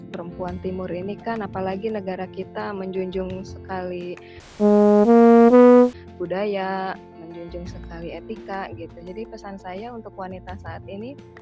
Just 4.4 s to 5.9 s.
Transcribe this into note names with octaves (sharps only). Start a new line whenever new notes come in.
G#3
A#3
B3